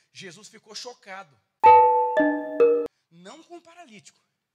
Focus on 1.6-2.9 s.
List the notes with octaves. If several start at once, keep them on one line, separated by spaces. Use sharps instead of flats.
B4 A5
D4 D#5
A#4